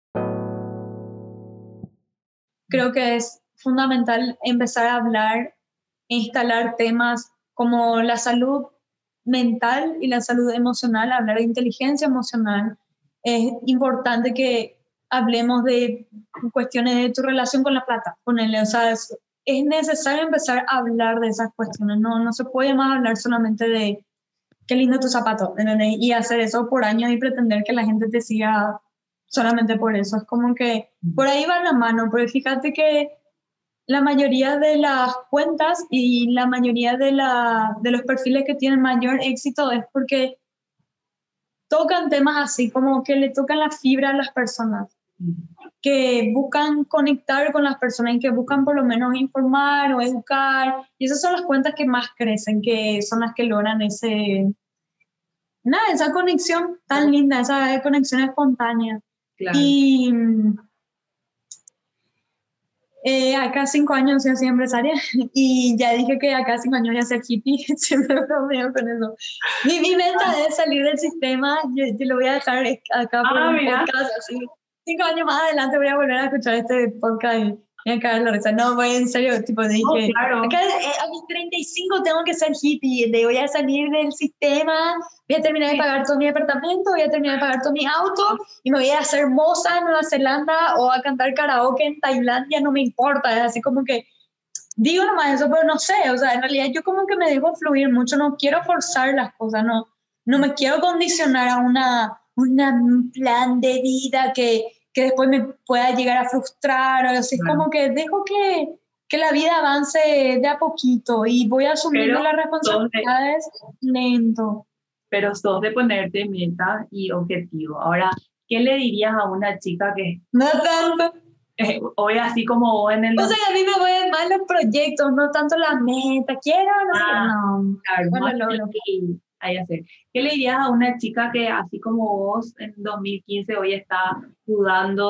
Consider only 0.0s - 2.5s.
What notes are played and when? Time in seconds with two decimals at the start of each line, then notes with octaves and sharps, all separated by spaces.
0.15 A2 F#3 B3 D#5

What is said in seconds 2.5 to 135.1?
Creo que es fundamental empezar a hablar e instalar temas como la salud mental y la salud emocional, hablar de inteligencia emocional. Es importante que hablemos de cuestiones de tu relación con la plata, con él, o sea, es, necesario empezar a hablar de esas cuestiones, no, no se puede más hablar solamente de qué lindo tu zapato, y hacer eso por años y pretender que la gente te siga solamente por eso, es como que por ahí va la mano, porque fíjate que la mayoría de las cuentas y la mayoría de, la, de los perfiles que tienen mayor éxito es porque tocan temas así, como que le tocan la fibra a las personas que buscan conectar con las personas y que buscan por lo menos informar o educar. Y esas son las cuentas que más crecen, que son las que logran ese, nada, esa conexión tan linda, esa conexión espontánea. Y eh, acá cinco años ya soy empresaria y ya dije que acá cinco años voy a ser hippie, siempre bromeo con eso. Mi, mi meta es salir del sistema, yo, lo voy a dejar acá por ah, un podcast así cinco años más adelante voy a volver a escuchar este podcast y a la risa. No, voy en serio, tipo, dije, claro. acá, eh, a mis 35 tengo que ser hippie, de voy a salir del sistema, voy a terminar de pagar todo mi departamento, voy a terminar de pagar todo mi auto y me voy a hacer moza en Nueva Zelanda o a cantar karaoke en Tailandia, no me importa, es así como que digo nomás eso, pero no sé, o sea, en realidad yo como que me dejo fluir mucho, no quiero forzar las cosas, no, no me quiero condicionar a una un plan de vida que, que, después me pueda llegar a frustrar. O así, Es como que dejo que, que, la vida avance de a poquito y voy asumiendo las responsabilidades lento. Pero sos de ponerte meta y objetivo. Ahora, ¿qué le dirías a una chica que... No tanto. Eh, hoy así como en el... O sea, a mí me voy más los proyectos, no tanto la meta. Quiero, no, ah, no. Claro, bueno, hacer. ¿Qué le dirías a una chica que, así como vos, en 2015 hoy está dudando